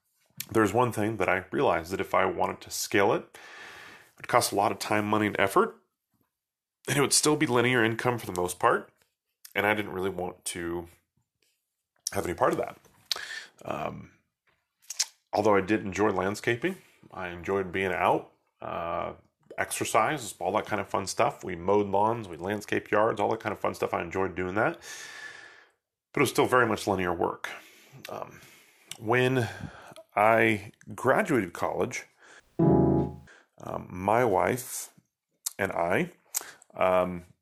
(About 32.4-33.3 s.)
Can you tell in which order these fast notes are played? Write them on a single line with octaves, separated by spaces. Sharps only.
E3 C#3 G3 F#3 E2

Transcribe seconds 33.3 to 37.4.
Um, my wife and I um,